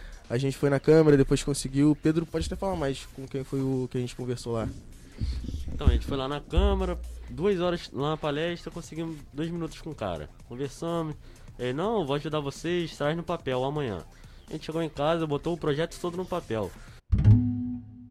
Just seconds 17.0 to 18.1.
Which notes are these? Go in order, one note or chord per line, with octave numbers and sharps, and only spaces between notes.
G2
D#3
G#2
B3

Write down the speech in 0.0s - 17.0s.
A gente foi na Câmara, depois conseguiu. O Pedro pode até falar mais com quem foi o que a gente conversou lá. Então, a gente foi lá na Câmara, duas horas lá na palestra, conseguimos dois minutos com o cara. Conversamos. Ele, não, vou ajudar vocês, traz no papel amanhã. A gente chegou em casa, botou o projeto todo no papel.